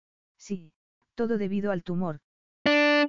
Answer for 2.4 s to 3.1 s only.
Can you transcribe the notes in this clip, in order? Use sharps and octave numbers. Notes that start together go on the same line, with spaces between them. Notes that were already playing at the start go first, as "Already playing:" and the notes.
D4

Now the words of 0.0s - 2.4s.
Sí, todo debido al tumor,